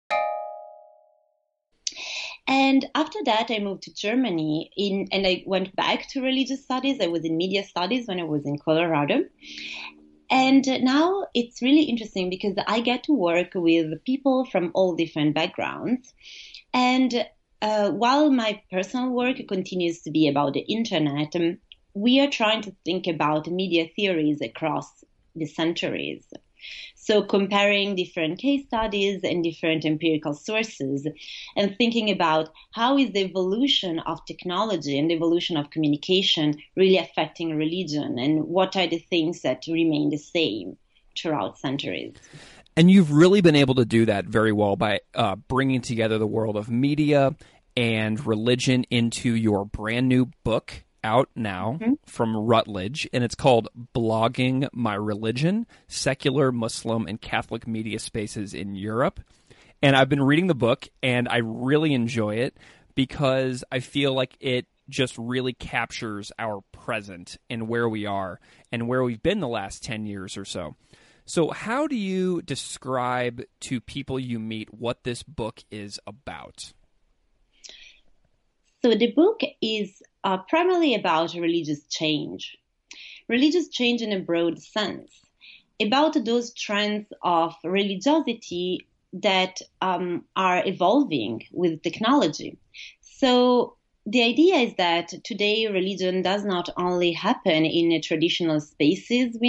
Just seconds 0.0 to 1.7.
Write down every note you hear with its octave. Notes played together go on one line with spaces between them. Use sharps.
D5 D#5 F5 G#5 D#6 D7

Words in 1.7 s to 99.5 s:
And after that, I moved to Germany in, and I went back to religious studies. I was in media studies when I was in Colorado. And now it's really interesting because I get to work with people from all different backgrounds. And uh, while my personal work continues to be about the internet, um, we are trying to think about media theories across the centuries. So comparing different case studies and different empirical sources and thinking about how is the evolution of technology and the evolution of communication really affecting religion and what are the things that remain the same throughout centuries. And you've really been able to do that very well by uh, bringing together the world of media and religion into your brand new book out now mm-hmm. from Routledge, and it's called Blogging My Religion Secular, Muslim, and Catholic Media Spaces in Europe. And I've been reading the book, and I really enjoy it because I feel like it just really captures our present and where we are and where we've been the last 10 years or so. So, how do you describe to people you meet what this book is about? So, the book is uh, primarily about religious change, religious change in a broad sense, about those trends of religiosity that um, are evolving with technology. So, the idea is that today religion does not only happen in traditional spaces we